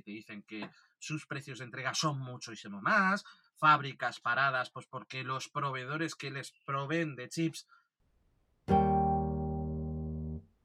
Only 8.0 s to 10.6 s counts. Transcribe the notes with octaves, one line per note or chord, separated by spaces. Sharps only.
D#2 G3 C#5 G5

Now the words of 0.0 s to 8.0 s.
y te dicen que sus precios de entrega son muchísimo más, fábricas paradas, pues porque los proveedores que les proveen de chips